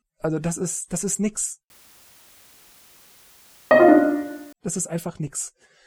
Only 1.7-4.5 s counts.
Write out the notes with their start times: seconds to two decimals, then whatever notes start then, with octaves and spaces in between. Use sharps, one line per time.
3.71 D#5
3.80 F4
3.88 D4